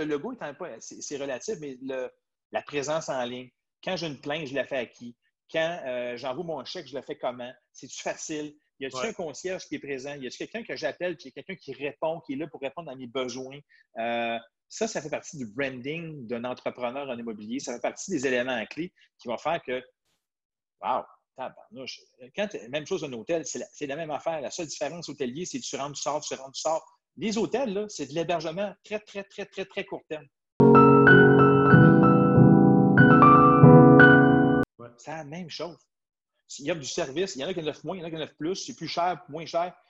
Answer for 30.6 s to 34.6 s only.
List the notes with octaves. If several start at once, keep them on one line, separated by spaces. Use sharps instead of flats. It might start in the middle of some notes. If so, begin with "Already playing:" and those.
Already playing: C#3 F#3 A#3
E6
C#3 F#3 A#3 F#6
E6
E6
C#3 E3 G3 B3 F#6
E6
C#3 E3 G3 B3
C#3 E3 B3 F#6
E6
D6
E6
C#3 E3 B3
F#6